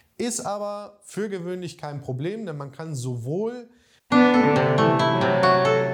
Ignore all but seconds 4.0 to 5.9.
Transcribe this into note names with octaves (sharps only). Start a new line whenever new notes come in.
B3 D4
A4
D3
C3
E3 A3
E4
F#3
C3
F#4
A4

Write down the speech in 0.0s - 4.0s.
Ist aber für gewöhnlich kein Problem, denn man kann sowohl